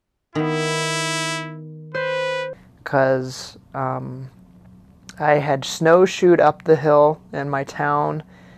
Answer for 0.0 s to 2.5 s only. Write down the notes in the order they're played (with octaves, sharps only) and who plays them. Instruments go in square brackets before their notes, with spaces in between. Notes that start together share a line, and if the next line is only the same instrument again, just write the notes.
[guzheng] D#3 B3 [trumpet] E4
[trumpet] B4 [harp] C5